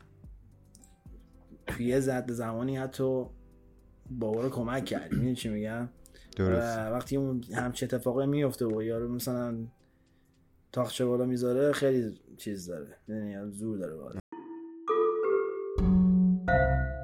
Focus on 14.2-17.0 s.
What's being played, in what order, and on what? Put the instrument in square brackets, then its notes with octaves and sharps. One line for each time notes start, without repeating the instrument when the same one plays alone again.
[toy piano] E4
F4 A4 D6
G4 B4
[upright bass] F#3
[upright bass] C2 [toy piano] C5 E5 F5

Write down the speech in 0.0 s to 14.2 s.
توی یه زد زمانی حتی بابا رو کمک کردی. می‌دونی چی میگم؟ درست. وقتی اون همچه اتفاقی میفته و یارو مثلا تاخچه بالا می‌ذاره خیلی چیز داره. یعنی زور داره بالا.